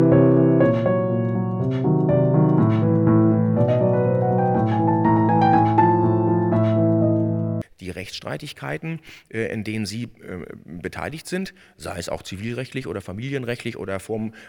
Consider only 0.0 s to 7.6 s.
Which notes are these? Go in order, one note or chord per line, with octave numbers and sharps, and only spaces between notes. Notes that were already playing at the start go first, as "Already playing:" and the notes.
Already playing: C3 E3
C3 C#5
E3
A#2 C#5
F#3 C#5
A#2
F#3
C3
D#3 F#3
C3 D5
D#3 F#3
A2
E3
A2
E3
B2 D5
D#5
F#3 D5
B4
B2 C5
F#5
F#3
G5
A2 G5
G#5
E3
A5
A2 A#5
A#5
E3 G#5
G5
A2 G#5
F3 A5
A2
F3
A2 E5
E3
A2 D#5
E3